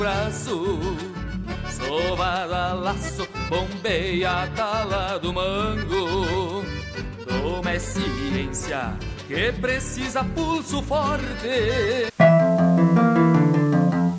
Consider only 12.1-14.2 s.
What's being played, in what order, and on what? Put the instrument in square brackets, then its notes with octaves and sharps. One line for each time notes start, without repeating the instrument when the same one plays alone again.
[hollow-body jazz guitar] E3 E5
F2
F2
E3
A#3
E3
D3
D3
F2
F2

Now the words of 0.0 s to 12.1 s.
braço Sovado a laço, bombeia a tala do mango Toma é ciência que precisa pulso forte